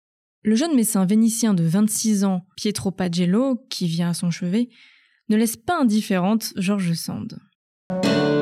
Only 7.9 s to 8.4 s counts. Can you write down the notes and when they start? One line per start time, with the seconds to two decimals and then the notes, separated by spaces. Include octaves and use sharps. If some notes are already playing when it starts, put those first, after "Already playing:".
Already playing: F#3
8.03 D3 A3 D4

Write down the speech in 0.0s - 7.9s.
Le jeune médecin vénitien de 26 ans, Pietro Pagello, qui vient à son chevet, ne laisse pas indifférente George Sand.